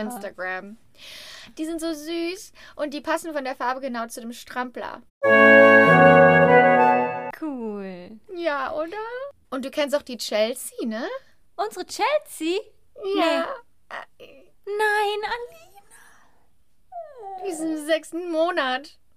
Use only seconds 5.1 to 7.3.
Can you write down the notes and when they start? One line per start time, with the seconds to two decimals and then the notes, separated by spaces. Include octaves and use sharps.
5.23 A2 A3 C#4 C#5
5.85 F#2 E3 B3
6.41 C#5
6.46 B2 B3 B4
6.62 C#5
6.77 A5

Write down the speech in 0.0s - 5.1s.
Instagram. Die sind so süß und die passen von der Farbe genau zu dem Strampler.